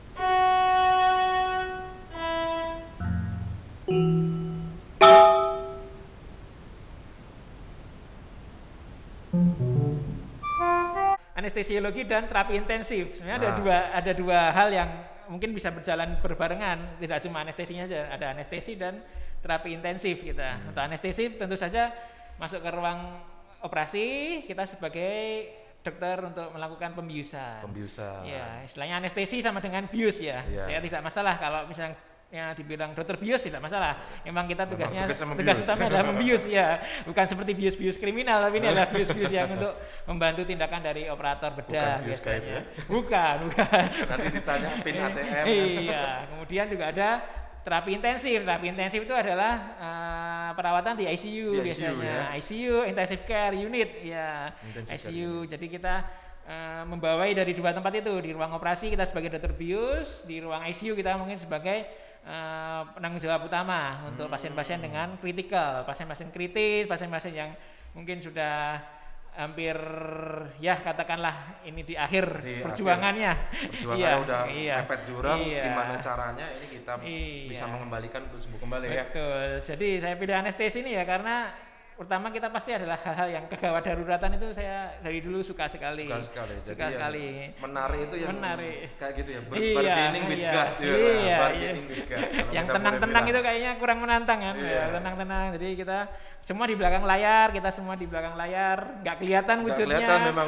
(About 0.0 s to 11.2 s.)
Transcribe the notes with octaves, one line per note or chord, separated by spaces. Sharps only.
F#4
E4
F2 A2
E3 F#4
G4 E5 G#5 D#6 E6 G7
F3
G1
B2
D3
G1
D#1
D6
F4
G4